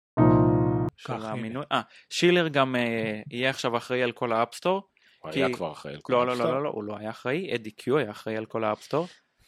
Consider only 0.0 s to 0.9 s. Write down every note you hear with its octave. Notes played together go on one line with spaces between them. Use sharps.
C2 A#2 F3 D#4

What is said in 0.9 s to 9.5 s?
של. המינוי? אה, שילר גם אה, יהיה עכשיו אחראי על כל האפסטור. הוא כי- היה כבר אחראי על כל לא, לא, האפסטור. לא, לא, לא, הוא לא היה אחראי, אדי קיו היה אחראי על כל האפסטור.